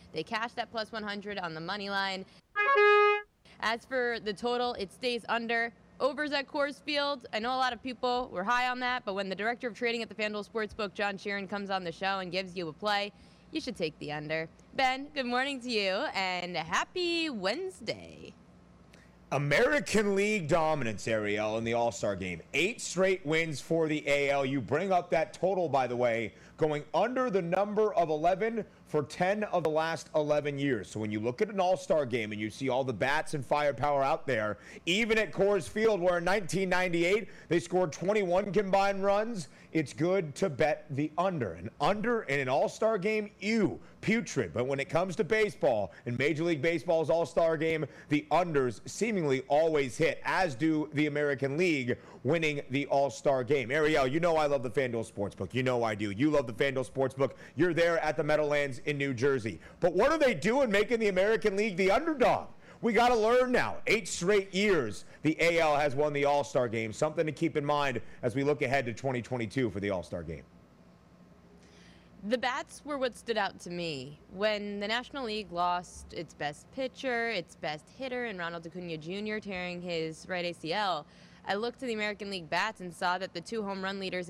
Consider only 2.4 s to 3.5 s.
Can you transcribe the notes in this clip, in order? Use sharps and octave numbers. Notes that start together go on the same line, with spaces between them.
G#4
C#5
G#4